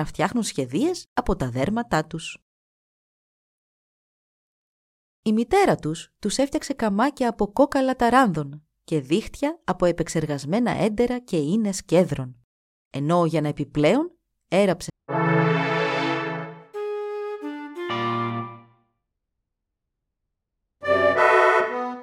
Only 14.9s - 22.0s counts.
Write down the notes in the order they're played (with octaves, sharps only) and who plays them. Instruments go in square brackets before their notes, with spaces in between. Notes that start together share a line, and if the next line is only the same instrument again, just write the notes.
[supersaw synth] C#3 E3 A4
[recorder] G#4
D4
F4
[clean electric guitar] A#2 G3 D5
[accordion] F#2 C3 D5
F#4 A4 B4 D#5 E5
B3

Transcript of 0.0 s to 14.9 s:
φτιάχνουν σχεδίες από τα δέρματά τους. Η μητέρα τους τους έφτιαξε καμάκια από κόκαλα ταράνδων και δίχτυα από επεξεργασμένα έντερα και ίνες κέδρων, ενώ για να επιπλέον έραψε